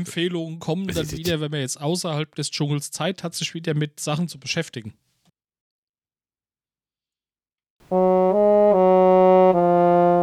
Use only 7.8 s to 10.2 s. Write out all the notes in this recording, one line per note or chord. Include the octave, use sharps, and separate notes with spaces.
F#3
G#3
F#3
F3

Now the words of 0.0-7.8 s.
Empfehlungen kommen dann wieder, wenn man jetzt außerhalb des Dschungels Zeit hat, sich wieder mit Sachen zu beschäftigen.